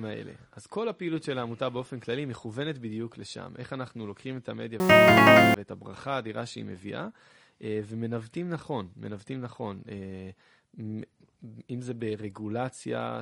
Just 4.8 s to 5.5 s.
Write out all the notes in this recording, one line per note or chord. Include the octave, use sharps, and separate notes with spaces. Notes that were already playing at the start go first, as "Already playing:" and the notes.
Already playing: F#3
A2 D#4
A2 F4
C#4
C4 D#4
F4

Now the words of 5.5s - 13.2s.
ואת הברכה האדירה שהיא מביאה, אה, ומנווטים נכון, מנווטים נכון. אה, אם זה ברגולציה